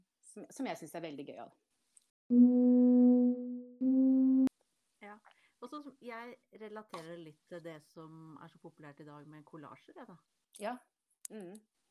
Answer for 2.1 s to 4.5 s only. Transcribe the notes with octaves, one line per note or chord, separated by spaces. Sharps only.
B3
C4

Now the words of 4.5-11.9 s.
Ja. Og så jeg relaterer litt til det som er så populært i dag med kollasjer, jeg, da. Ja. Mm.